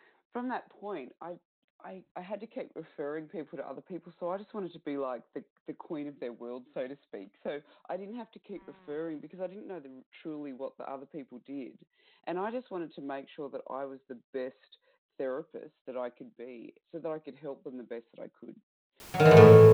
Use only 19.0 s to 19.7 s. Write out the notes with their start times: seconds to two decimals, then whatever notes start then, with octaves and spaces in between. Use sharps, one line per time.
19.14 F#3
19.20 D#3
19.25 E3
19.31 G#2
19.37 A2